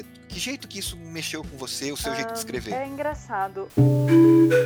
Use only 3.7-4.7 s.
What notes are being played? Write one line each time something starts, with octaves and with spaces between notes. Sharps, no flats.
C3 D4 G#4
E4
G#4
B4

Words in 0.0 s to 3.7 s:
Que jeito que isso mexeu com você, o seu jeito de ah, escrever? É engraçado.